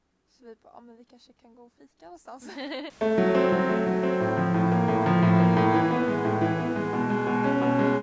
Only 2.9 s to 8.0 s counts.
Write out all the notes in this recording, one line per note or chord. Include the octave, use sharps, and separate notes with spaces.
A3
F#3
C4
F#3
A3
F#3
C4
A2
F3
A2
A#3
A2
F3
A2
A#3
A2
E3
B3
G#3
A2
E3
B3
G#3
B2
G#3
B2
C#4
B2
G#3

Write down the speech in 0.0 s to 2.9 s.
Så vi bara, ja men vi kanske kan gå och fika någonstans.